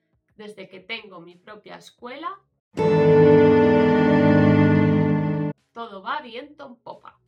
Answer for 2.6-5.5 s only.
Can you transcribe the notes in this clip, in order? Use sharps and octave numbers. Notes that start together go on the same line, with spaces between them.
E2 G#2 D#3 D4 A4